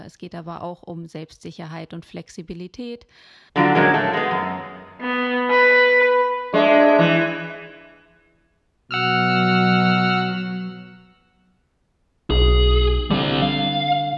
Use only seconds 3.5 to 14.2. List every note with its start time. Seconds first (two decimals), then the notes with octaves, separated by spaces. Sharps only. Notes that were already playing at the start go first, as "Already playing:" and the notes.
3.56 D3 F#3 D4 F4
3.75 A#2 F#3 G#3 C#4
3.94 A3 A4
4.13 G#3 B3
4.31 F#2
5.01 B3
5.50 B4
6.54 G#3 D4 E5
6.99 E3
8.91 B2 F#3 F#5 E6 F6
12.30 B1 G#4
13.11 D3 G3 C4
13.42 F5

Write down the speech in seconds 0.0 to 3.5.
Es geht aber auch um Selbstsicherheit und Flexibilität.